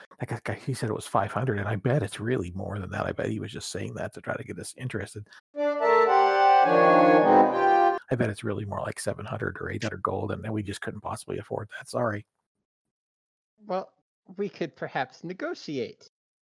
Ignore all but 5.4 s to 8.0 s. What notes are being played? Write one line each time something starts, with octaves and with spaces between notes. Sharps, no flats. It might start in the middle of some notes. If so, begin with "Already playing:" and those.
D4 D5
A3 A#4 E5 A5
G4 C5 D5 F#5
D#3 F3 D4 C#5 G#5
B2 G#3 B3 C4 D#4
F4 G4 G5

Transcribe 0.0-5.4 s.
that guy he said it was five hundred, and I bet it's really more than that. I bet he was just saying that to try to get us interested.